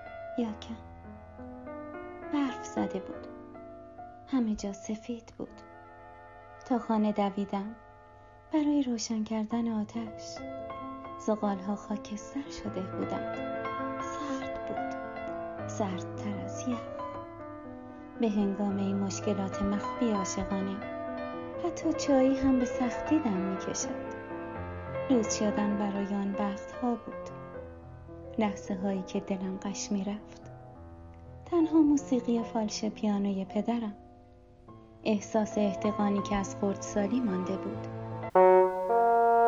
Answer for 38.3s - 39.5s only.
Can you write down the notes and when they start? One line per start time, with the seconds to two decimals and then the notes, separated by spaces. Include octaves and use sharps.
38.35 F#3
38.90 A#3